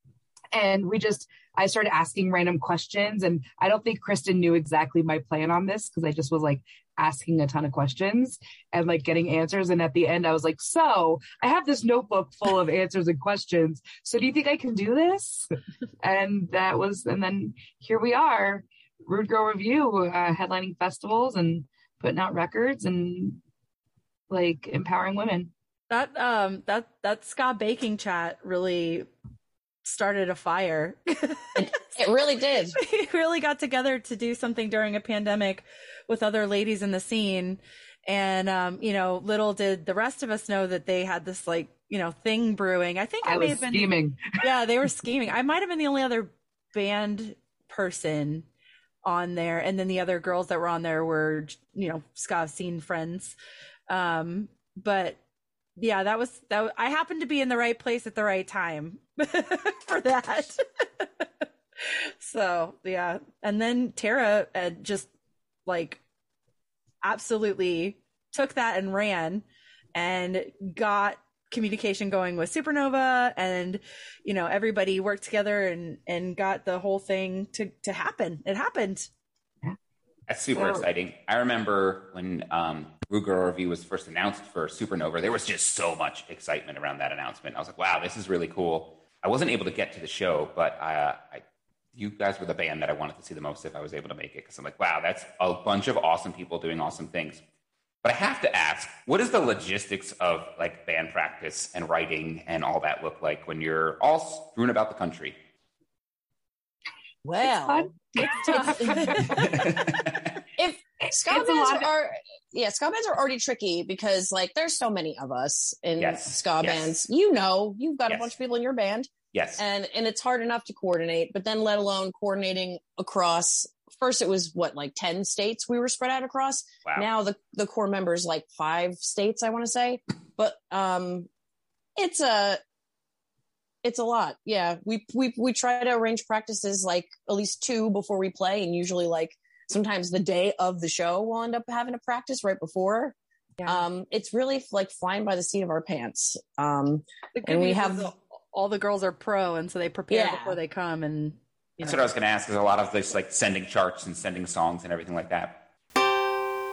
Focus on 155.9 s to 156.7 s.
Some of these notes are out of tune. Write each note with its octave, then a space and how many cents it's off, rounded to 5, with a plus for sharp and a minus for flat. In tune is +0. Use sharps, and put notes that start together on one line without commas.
G4 -10 C5 +0 A5 +15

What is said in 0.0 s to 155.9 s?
And we just I started asking random questions and I don't think Kristen knew exactly my plan on this because I just was like asking a ton of questions and like getting answers. And at the end, I was like, so I have this notebook full of answers and questions. So do you think I can do this? and that was, and then here we are, Rude Girl Review, uh, headlining festivals and putting out records and like empowering women. That um that that ska baking chat really started a fire. it really did. we really got together to do something during a pandemic with other ladies in the scene. And, um, you know, little did the rest of us know that they had this like, you know, thing brewing. I think I, I may was have been, scheming. yeah, they were scheming. I might have been the only other band person on there. And then the other girls that were on there were, you know, ska scene friends. Um, but yeah, that was, that I happened to be in the right place at the right time for that. so yeah. And then Tara uh, just like absolutely took that and ran and got communication going with Supernova and you know everybody worked together and and got the whole thing to to happen. It happened. That's super exciting. I remember when um, Rude Girl Review was first announced for Supernova, there was just so much excitement around that announcement. I was like, wow, this is really cool. I wasn't able to get to the show, but uh, I, you guys were the band that I wanted to see the most if I was able to make it because I'm like, wow, that's a bunch of awesome people doing awesome things. But I have to ask, what is the logistics of like band practice and writing and all that look like when you're all strewn about the country? Well, It's fun. if ska It's bands of- are yeah ska bands are already tricky because like there's so many of us in Yes, ska yes. bands you know you've got Yes. a bunch of people in your band Yes. and and it's hard enough to coordinate but then let alone coordinating across first it was what like 10 states we were spread out across Wow. now the the core members like five states i want to say but um it's a it's a lot yeah we we we try to arrange practices like at least two before we play and usually like sometimes the day of the show we'll end up having a practice right before Yeah. um it's really like flying by the seat of our pants um And we have- is all the girls are pro, and so they prepare Yeah. before they come. And you That's know, what I was going to ask. Is a lot of this like sending charts and sending songs and everything like that.